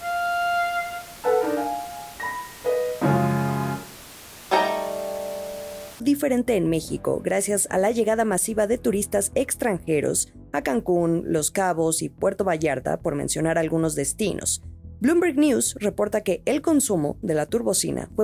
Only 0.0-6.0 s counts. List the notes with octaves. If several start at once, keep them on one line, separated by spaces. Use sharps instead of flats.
F5
A4 B4 F#5 A5
D4 D#4 A#4
F5 G#5
B5 A#6
B4 D#5
F#2 C#3 F3 G#3 C#4 F4
G3 A3 D#4 G5 A#5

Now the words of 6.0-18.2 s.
diferente en México gracias a la llegada masiva de turistas extranjeros a Cancún, Los Cabos y Puerto Vallarta, por mencionar algunos destinos. Bloomberg News reporta que el consumo de la turbocina fue